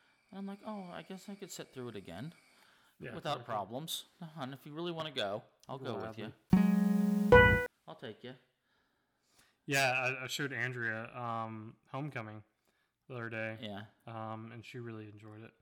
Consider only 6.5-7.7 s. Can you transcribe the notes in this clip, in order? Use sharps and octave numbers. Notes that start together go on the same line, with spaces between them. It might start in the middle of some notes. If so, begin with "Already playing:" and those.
F#3 G#3
A#1 F2 G#2 B4